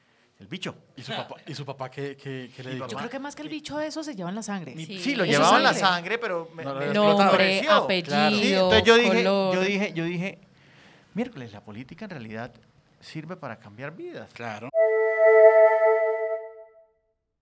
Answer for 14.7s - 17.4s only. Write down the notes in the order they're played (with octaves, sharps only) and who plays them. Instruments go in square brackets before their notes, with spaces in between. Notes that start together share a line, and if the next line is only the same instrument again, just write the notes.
[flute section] A4 E5